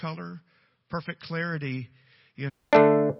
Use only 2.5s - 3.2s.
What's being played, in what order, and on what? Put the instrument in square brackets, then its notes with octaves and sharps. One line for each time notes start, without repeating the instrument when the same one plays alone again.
[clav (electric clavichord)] D3 A3 D4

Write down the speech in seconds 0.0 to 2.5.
color, perfect clarity, you